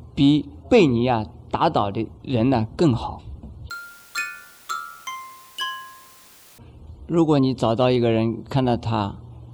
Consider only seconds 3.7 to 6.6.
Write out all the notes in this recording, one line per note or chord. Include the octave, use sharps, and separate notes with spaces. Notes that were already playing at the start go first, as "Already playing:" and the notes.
F6
D6 F6 F#6 A6 C#7 D#7
D6 E6 F6
C6 C7
C6 G#6 F#7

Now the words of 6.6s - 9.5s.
如果你找到一个人，看到他，